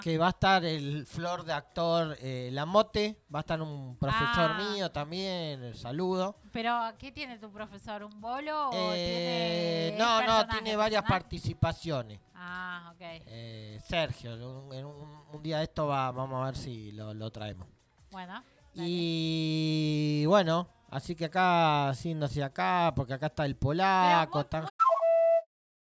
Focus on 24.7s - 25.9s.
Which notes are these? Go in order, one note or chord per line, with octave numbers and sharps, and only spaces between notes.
E6
C6
E5
C#6
E5